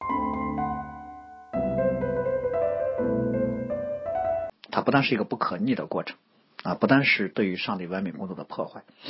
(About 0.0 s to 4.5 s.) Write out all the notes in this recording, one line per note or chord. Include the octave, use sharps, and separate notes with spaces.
C6
D2 D3 A3 C4 B5
C6
F#5
C2 C3 F#3 B3 E5
C5
B4
B4
C5
B4
E5
D5
C5
C2 B2 A3 E4 B4
C5
D5
E5
F#5
E5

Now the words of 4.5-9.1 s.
它不但是一个不可逆的过程啊，不单是对于上帝完美工作的破坏